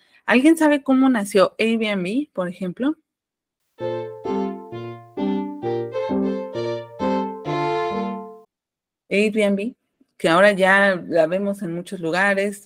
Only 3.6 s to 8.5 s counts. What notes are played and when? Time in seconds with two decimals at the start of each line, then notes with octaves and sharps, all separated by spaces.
3.79 A#2 A4 C5
4.25 G3 C4 F4 G4 A4
4.72 A#2 F4
5.17 G3 C4 D4 G4
5.62 A#2 G4 A#4
5.93 A4 C5
6.09 G3 C4 G4
6.23 A4 C5
6.54 A#2 A#4 D5
7.00 G3 C4 G4 A4 C5
7.45 D3 F4 A4
7.90 G3 A#3